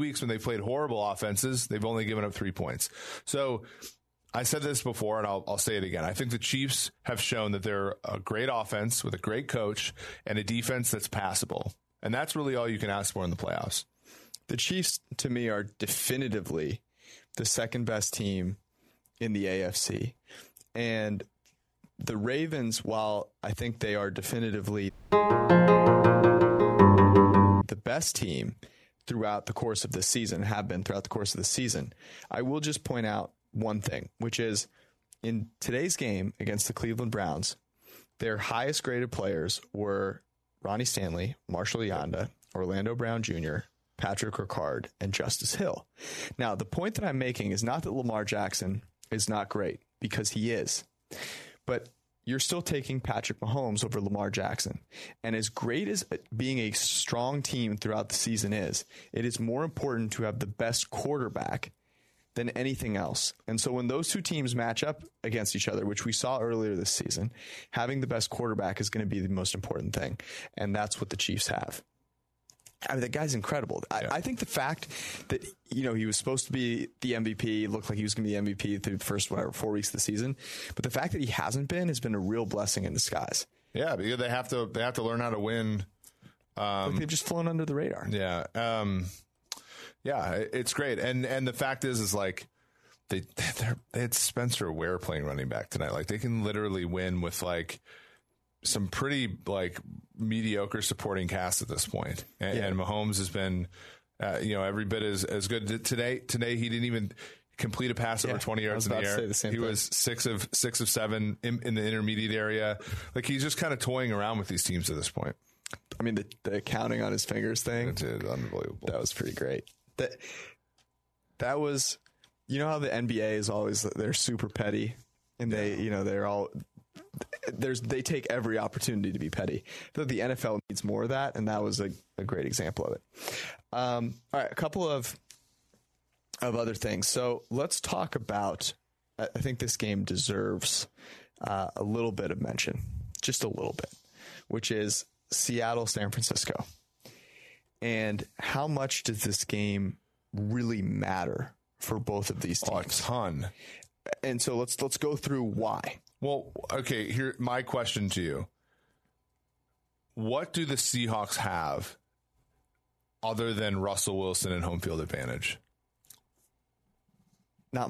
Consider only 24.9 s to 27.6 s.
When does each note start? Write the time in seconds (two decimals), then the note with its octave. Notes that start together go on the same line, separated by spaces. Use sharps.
25.12 G#3
25.30 A#2
25.50 F3
25.68 G#3
25.86 A#2
26.04 A#2
26.24 A#2
26.41 A#2
26.60 G#3
26.79 G2
26.98 G2
27.15 G2
27.34 G2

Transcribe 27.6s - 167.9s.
the best team throughout the course of the season, have been throughout the course of the season, I will just point out one thing, which is in today's game against the Cleveland Browns, their highest graded players were Ronnie Stanley, Marshall Yanda, Orlando Brown Jr., Patrick Ricard, and Justice Hill. Now, the point that I'm making is not that Lamar Jackson is not great, because he is. But you're still taking Patrick Mahomes over Lamar Jackson. And as great as being a strong team throughout the season is, it is more important to have the best quarterback than anything else. And so when those two teams match up against each other, which we saw earlier this season, having the best quarterback is going to be the most important thing. And that's what the Chiefs have. I mean, that guy's incredible. I, I think the fact that, you know, he was supposed to be the MVP, looked like he was going to be the MVP through the first, whatever, four weeks of the season. But the fact that he hasn't been has been a real blessing in disguise. Yeah, because they have to they have to learn how to win like they've just flown under the radar. Yeah. Um, yeah, it's great. And and the fact is is like they they're, they had Spencer Ware playing running back tonight. Like they can literally win with like some pretty like mediocre supporting cast at this point. And, and Mahomes has been uh, you know every bit as as good today. Today he didn't even complete a pass over 20 yards in the air. the he thing. was six of six of seven in, in the intermediate area. Like he's just kind of toying around with these teams at this point. I mean, the, the counting on his fingers thing. Unbelievable. That was pretty great. That that was, you know how the NBA is always they're super petty, and they you know they're all there's they take every opportunity to be petty. Feel the NFL needs more of that, and that was a, a great example of it. Um, all right, a couple of of other things. So let's talk about. I think this game deserves uh, a little bit of mention, just a little bit, which is Seattle, San Francisco and how much does this game really matter for both of these Oh, a teams? ton. and so let's let's go through why. Well, okay, here my question to you. What do the Seahawks have other than Russell Wilson and home field advantage? Not